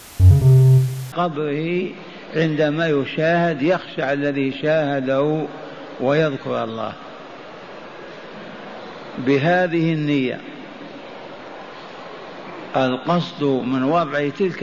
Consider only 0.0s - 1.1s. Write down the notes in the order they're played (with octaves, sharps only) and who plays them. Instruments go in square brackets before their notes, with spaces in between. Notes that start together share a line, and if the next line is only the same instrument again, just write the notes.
[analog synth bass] F#2
C#3
C3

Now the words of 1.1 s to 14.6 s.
قبره عندما يشاهد يخشع الذي شاهده ويذكر الله. بهذه النية. القصد من وضع تلك